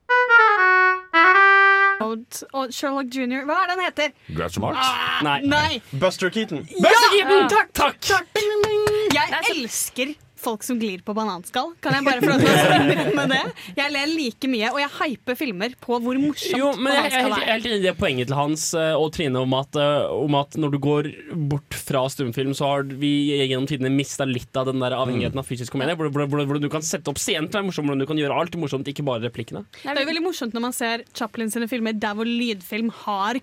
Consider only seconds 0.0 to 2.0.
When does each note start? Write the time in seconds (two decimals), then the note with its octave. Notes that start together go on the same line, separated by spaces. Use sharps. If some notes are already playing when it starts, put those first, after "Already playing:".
0.10 B4
0.30 A#4
0.39 A4
0.49 G#4
0.57 F#4
1.15 E4
1.24 F#4
1.35 G4